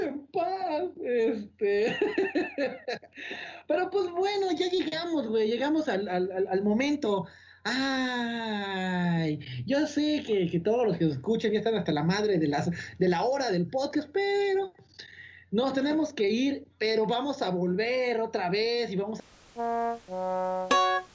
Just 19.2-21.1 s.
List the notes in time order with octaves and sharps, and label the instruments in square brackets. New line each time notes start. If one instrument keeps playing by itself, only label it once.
[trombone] A#3
F#3
[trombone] F#4 [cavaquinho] C#5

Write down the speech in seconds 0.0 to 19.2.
en paz. Este. Pero pues bueno, ya llegamos, güey. Llegamos al, al, al- momento. Ay, yo sé que, que todos los que escuchan ya están hasta la madre de, las, de la hora del podcast, pero nos tenemos que ir, pero vamos a volver otra vez y vamos